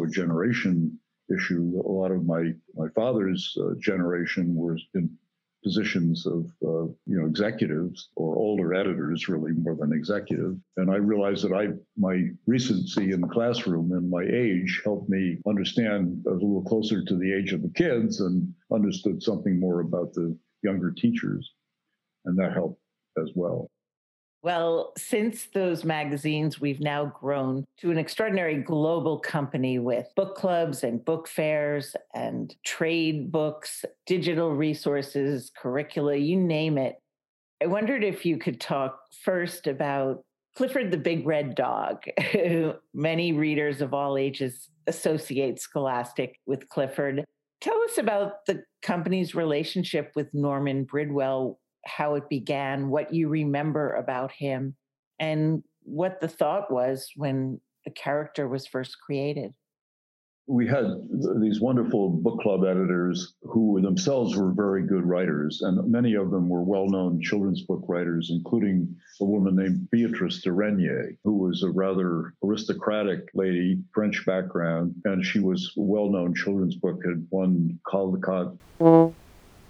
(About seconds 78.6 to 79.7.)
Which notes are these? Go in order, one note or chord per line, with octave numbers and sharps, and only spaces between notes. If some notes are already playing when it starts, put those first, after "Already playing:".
E3